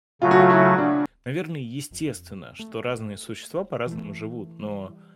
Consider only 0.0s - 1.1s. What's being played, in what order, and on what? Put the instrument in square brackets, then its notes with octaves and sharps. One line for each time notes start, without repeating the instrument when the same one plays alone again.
[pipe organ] C#3 F#3 A3 [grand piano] F4
[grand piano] F#4
F4
E4
D4